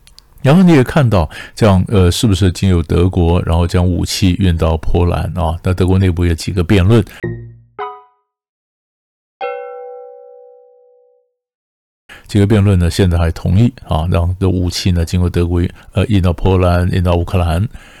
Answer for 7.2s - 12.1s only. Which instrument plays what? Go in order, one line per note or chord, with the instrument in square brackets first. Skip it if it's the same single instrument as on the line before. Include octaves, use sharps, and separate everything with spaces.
[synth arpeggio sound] A1 A#2 A#6
G#4 F#5 B5 D#6
[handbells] B4 C#5 G5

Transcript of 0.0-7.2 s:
然后你也看到，这样呃，是不是经由德国，然后将武器运到波兰啊？那德国内部有几个辩论，